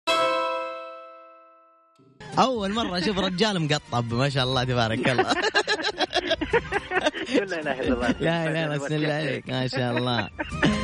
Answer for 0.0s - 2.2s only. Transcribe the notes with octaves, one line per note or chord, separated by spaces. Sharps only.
E4 C5 C#6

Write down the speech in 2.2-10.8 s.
أول مرة أشوف رجال مقطب ما شاء الله تبارك الله. لا إله إلا الله. لا لا بسم الله عليك ما شاء الله.